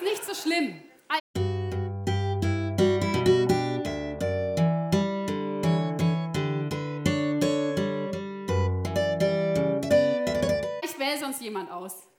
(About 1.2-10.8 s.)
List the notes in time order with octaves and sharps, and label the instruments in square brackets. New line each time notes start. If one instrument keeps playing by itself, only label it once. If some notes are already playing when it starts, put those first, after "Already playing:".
[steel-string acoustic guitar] G2 F#4
G2
G2 G4
G2 E4
G3 F#4
E4
B2
F#4
D4 G4
D2 E5
F#2 D5
E3
G3
D3
E3 C#5
E3 C#5
D3 G4
D3 B4
D4 C#5
D3 C#5
G3
G3
F#2 B4
E3
D5
G3 D5
C#3
E5
B3 D5
D2 E5
D5
C#5
D5
B4